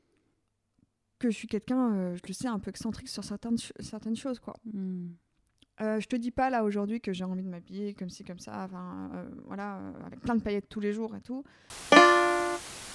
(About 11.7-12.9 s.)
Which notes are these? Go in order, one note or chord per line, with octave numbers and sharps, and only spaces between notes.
D4 F4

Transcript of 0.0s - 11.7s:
que je suis quelqu'un, euh, je le sais, un peu excentrique sur certaines, certaines choses, quoi. Mmh. je te dis pas là aujourd'hui que j'ai envie de m'habiller comme ci, comme ça, enfin voilà, avec plein de paillettes tous les jours et tout.